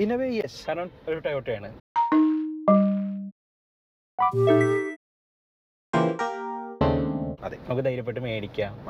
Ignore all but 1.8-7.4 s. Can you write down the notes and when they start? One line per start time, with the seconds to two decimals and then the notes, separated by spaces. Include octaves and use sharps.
1.96 A#5
2.12 D#4
2.68 G3
4.19 F#5 B5 D6
4.33 A#2 G4
4.47 D#4 A4 E5
4.61 B6
5.93 C#3 E3 F3 A#3 G4 C5
6.19 A#3 G4 A#4
6.81 D#2 C#3 G#3 A3 C4 D4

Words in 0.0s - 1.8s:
ഇൻ എ വേ യെസ് കാരണം ഒരു ടൊയോട്ടയാണ്.